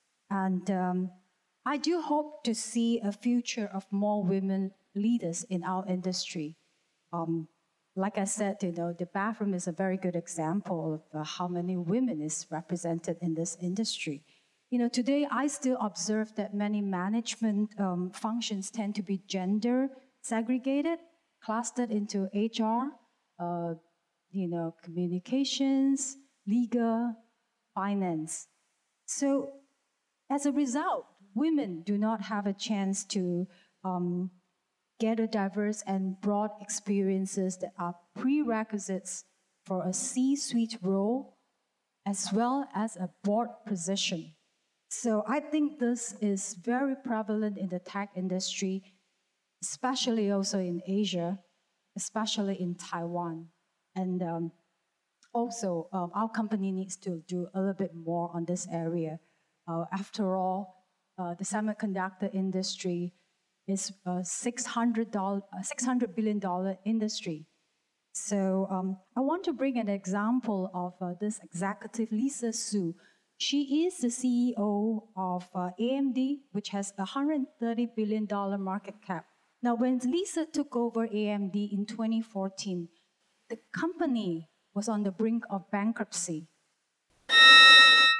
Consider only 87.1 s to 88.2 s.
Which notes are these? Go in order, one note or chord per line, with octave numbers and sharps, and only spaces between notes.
E6 A#6